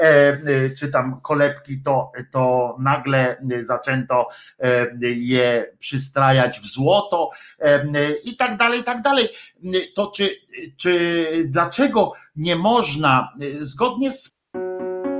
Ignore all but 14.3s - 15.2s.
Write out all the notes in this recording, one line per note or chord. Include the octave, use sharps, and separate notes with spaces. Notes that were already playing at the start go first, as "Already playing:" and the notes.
F#3
F#3
C#4